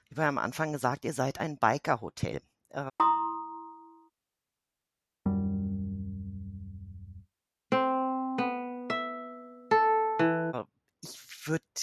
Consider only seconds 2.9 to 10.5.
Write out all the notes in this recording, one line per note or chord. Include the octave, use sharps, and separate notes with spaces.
E4 A#5 C6 D#6
D#1 F#2 G3
C4
B3
E5
A4
E3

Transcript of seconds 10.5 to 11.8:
Ich würd,